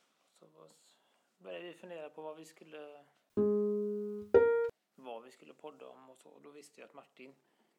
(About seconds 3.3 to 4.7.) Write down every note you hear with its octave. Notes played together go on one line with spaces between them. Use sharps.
G#3
A#4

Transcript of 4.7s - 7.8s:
vad vi skulle podda om och så. Och då visste jag att Martin,